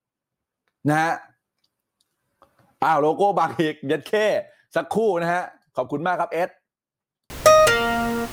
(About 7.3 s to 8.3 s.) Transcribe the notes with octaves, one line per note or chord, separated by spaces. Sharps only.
D#5
A#3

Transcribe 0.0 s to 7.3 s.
นะฮะอ้าวโลโก้บางอีกยัดเข้สักครู่นะฮะขอบคุณมากครับเอส